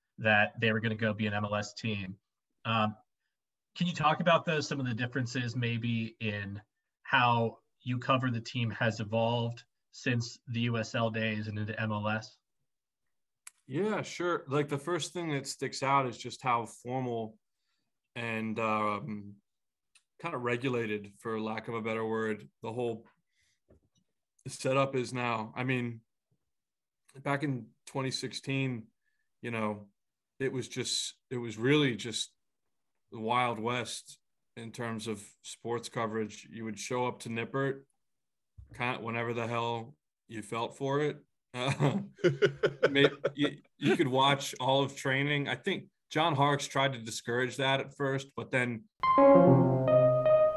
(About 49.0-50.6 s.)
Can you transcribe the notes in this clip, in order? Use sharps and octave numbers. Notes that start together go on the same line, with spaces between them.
C6
C#4
F3
C3
D#5
D#5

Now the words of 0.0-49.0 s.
that they were going to go be an MLS team. Um, can you talk about those some of the differences maybe in how you cover the team has evolved since the USL days and into MLS? Yeah, sure. Like the first thing that sticks out is just how formal and um, kind of regulated, for lack of a better word, the whole setup is now. I mean, back in 2016, you know, it was just, it was really just the Wild West in terms of sports coverage. You would show up to Nippert kind of whenever the hell you felt for it. Uh, May- you, you could watch all of training. I think John Harkes tried to discourage that at first, but then